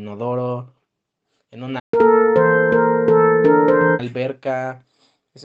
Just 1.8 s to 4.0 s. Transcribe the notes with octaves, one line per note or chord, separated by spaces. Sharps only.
A#4
A#3 A4
E3 C5
A#3 A#4
E3 A4
D4 A#4
C5
E3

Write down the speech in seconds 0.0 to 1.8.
inodoro, en una